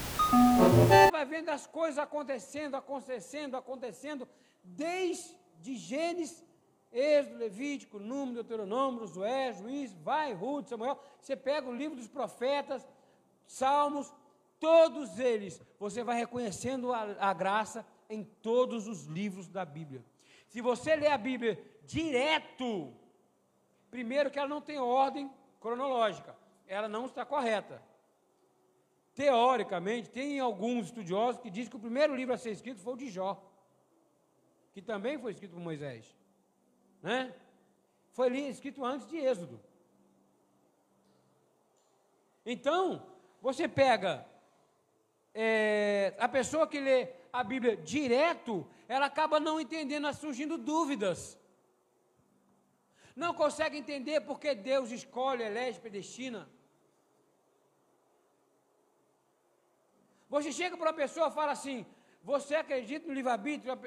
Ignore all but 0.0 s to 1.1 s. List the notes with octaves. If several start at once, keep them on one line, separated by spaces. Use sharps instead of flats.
D#6
B3
F3 F#3 A3
F2 A#2
G4 D5 A5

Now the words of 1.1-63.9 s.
vai vendo as coisas acontecendo, acontecendo, acontecendo, desde Gênesis Êxodo, Levítico, Número, Deuteronômio, Josué, Juiz, vai, Ruth, Samuel. Você pega o livro dos profetas, Salmos, todos eles, você vai reconhecendo a, a graça em todos os livros da Bíblia. Se você ler a Bíblia direto, primeiro que ela não tem ordem cronológica, ela não está correta. Teoricamente, tem alguns estudiosos que dizem que o primeiro livro a ser escrito foi o de Jó, que também foi escrito por Moisés. Né? Foi escrito antes de Êxodo. Então, você pega é, a pessoa que lê a Bíblia direto, ela acaba não entendendo, surgindo dúvidas. Não consegue entender porque Deus escolhe, elege, predestina. Você chega para uma pessoa e fala assim: Você acredita no livre-arbítrio?